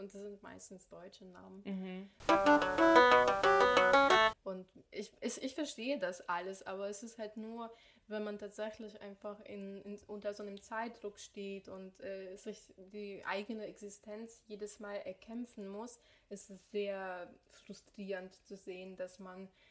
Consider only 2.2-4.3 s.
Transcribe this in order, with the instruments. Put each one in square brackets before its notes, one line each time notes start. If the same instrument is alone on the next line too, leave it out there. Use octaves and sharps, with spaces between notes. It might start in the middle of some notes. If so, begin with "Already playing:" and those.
[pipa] G3 [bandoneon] E4
[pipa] D3 [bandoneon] D4
[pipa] F#3
[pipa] F#3 [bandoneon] E4
[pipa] B3
B2
G3
[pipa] F#3 [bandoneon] G4
[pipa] B3
F#3
C#4
[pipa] A3 [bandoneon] F#4